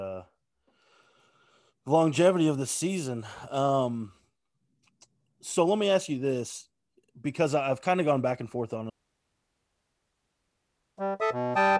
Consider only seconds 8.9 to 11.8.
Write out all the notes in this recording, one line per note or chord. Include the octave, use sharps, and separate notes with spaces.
G3
A4 E5 D#6
B2
G3 G5 A5 D#6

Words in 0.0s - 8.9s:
uh, longevity of the season. Um, so let me ask you this because i've kind of gone back and forth on it